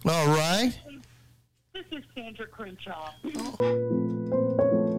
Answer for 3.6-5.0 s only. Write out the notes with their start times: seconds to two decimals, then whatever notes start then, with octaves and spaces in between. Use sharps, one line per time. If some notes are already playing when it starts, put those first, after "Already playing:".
Already playing: A#2 B4
3.90 F3 A3 C4
4.31 A#2 C5
4.59 C#5
4.71 F3 A3 C4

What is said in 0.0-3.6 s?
All right. This is Sandra Crenshaw.